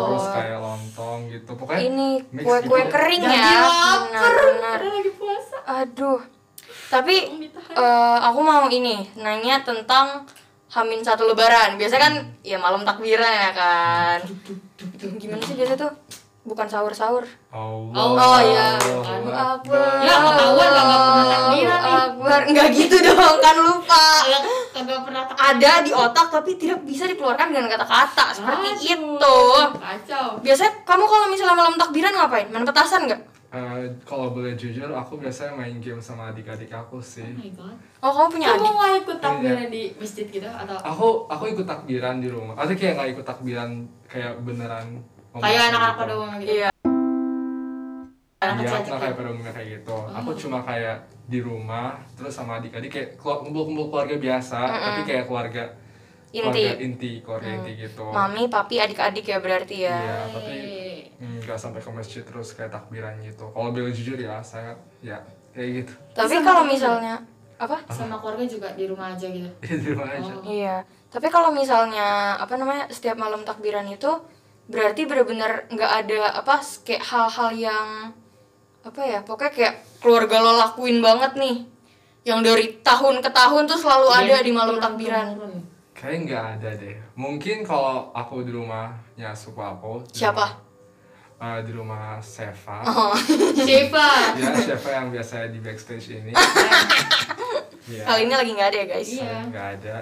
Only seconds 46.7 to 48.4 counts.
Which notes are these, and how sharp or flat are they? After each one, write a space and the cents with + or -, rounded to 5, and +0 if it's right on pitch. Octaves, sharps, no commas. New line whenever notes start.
C4 +0 E4 +0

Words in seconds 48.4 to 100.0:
Anak Iya, kecil aku nggak gitu. kayak pada umumnya kayak gitu. Aku cuma kayak di rumah, terus sama adik-adik kayak kumpul-kumpul keluarga biasa, tapi kayak keluarga Inti. keluarga inti, keluarga inti gitu. Mami, papi, adik-adik ya berarti ya. Iya, tapi nggak sampai ke masjid terus kayak takbiran gitu. Kalau boleh jujur ya, saya ya kayak gitu. Tapi kalau misalnya apa? sama keluarga juga di rumah aja gitu. Ya di rumah aja. Oh. Iya. Tapi kalau misalnya apa namanya setiap malam takbiran itu berarti bener-bener nggak ada apa kayak hal-hal yang apa ya pokoknya kayak keluarga lo lakuin banget nih yang dari tahun ke tahun tuh selalu ada di malam takbiran. Kayaknya nggak ada deh. Mungkin kalau aku di rumahnya suku aku. Siapa? Eh, di rumah Seva. Oh. Ya, Seva yang biasa di backstage ini. Iya. Kali ini lagi nggak ada ya guys. Iya. Nggak ada.